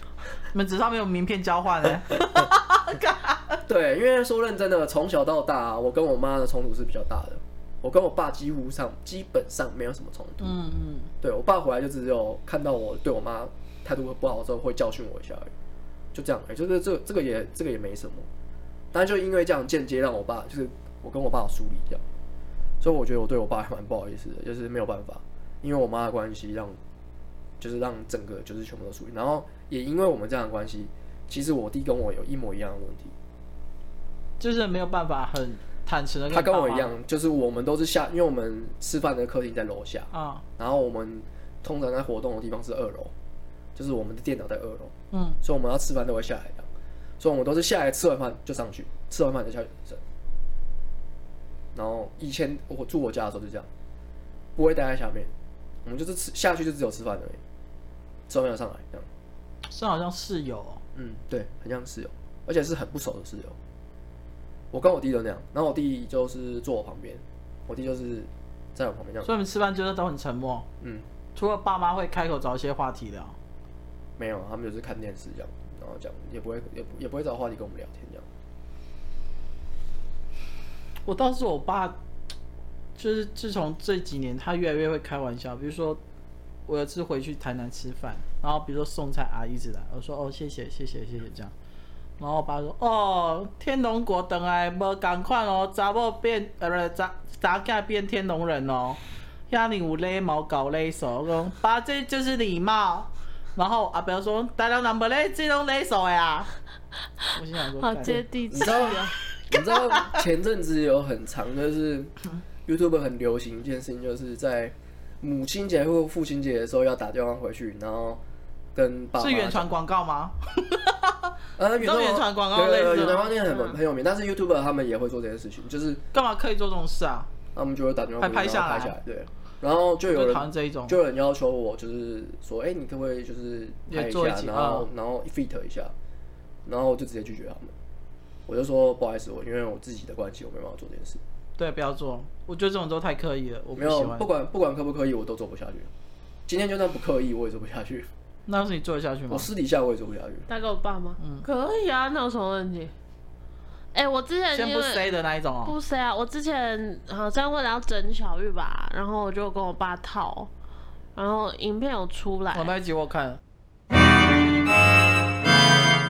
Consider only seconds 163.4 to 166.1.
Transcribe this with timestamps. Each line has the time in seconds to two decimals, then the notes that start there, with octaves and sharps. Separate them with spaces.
163.90 E2 B2 G3 D#4 F#4 D5
164.24 D3 D4
164.67 G2 F3 G#3 E6
165.42 C#3 E3 A3 B3 F5 G6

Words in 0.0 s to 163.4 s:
你们纸上没有名片交换呢？对，因为说认真的，从小到大，我跟我妈的冲突是比较大的。我跟我爸几乎上基本上没有什么冲突。嗯嗯，对我爸回来就只有看到我对我妈态度不好的时候会教训我一下而已，就这样。哎，就是这这个也这个也没什么，但就因为这样间接让我爸就是我跟我爸有疏离掉，所以我觉得我对我爸还蛮不好意思的，就是没有办法，因为我妈的关系让就是让整个就是全部都疏离，然后也因为我们这样的关系，其实我弟跟我有一模一样的问题，就是没有办法很。坦诚的，他跟我一样，就是我们都是下，因为我们吃饭的客厅在楼下啊，然后我们通常在活动的地方是二楼，就是我们的电脑在二楼，嗯，所以我们要吃饭都会下来的，所以我们都是下来吃完饭就上去，吃完饭就下去。然后以前我住我家的时候就这样，不会待在下面，我们就是吃下去就只有吃饭而已，吃完饭上来这样，这好像室友哦，嗯，对，很像室友，而且是很不熟的室友。我跟我弟都那样，然后我弟就是坐我旁边，我弟就是在我旁边这样。所以你们吃饭就是都很沉默。嗯，除了爸妈会开口找一些话题聊，没有，他们就是看电视这样，然后讲也不会也不也不会找话题跟我们聊天这样。我倒是我爸，就是自从这几年他越来越会开玩笑，比如说我有次回去台南吃饭，然后比如说送菜阿姨一直来，我说哦谢谢谢谢谢谢这样。然后我爸说：“哦，天龙国等来无同款哦，查某变呃不是查查囝变天龙人哦，遐尼有礼貌搞礼数，我说爸这就是礼貌。然后阿伯说：大人人无咧这种礼数呀。我心想说：好接地气啊！你知道， 你知道前阵子有很长，就是 YouTube 很流行一件事情，就是在 母亲节或父亲节的时候要打电话回去，然后跟爸妈。是原传广告吗？呃，原传广告类的，原传广告店很很有名，但是 YouTuber 他们也会做这件事情，就是干嘛可以做这种事啊？他们就会打电话拍下来，拍下来，对。然后就有人 就有人要求我，就是说，哎，你可不可以就是拍一下，然后然后 fit 一下，然后我就直接拒绝他们。我就说不好意思，我因为我自己的关系，我没办法做这件事。对，不要做。我觉得这种都太刻意了，我没有不管不管刻不刻意，我都做不下去。今天就算不刻意，我也做不下去。那要是你做得下去吗？我私底下我也做不下去。打给我爸吗？嗯，可以啊，那有什么问题？哎、欸，我之前先不 say 的那一种哦，不 say 啊。我之前好像为了要整小玉吧，然后我就跟我爸套，然后影片有出来。我那一集我看。